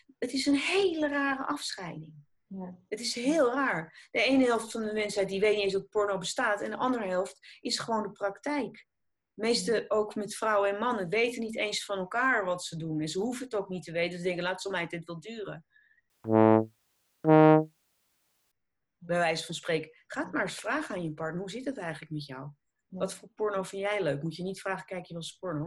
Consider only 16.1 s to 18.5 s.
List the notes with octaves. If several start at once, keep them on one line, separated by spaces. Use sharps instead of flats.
A2
D#3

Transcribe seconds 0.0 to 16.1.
het is een hele rare afscheiding. Ja. Het is heel raar. De ene helft van de mensheid die weet niet eens dat porno bestaat. En de andere helft is gewoon de praktijk. De meeste, ook met vrouwen en mannen, weten niet eens van elkaar wat ze doen. En ze hoeven het ook niet te weten. Ze denken, laat het mij dit wel duren.